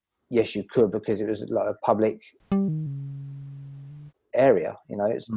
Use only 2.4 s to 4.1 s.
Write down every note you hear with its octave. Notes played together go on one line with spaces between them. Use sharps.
G3
D#3
C#3
D3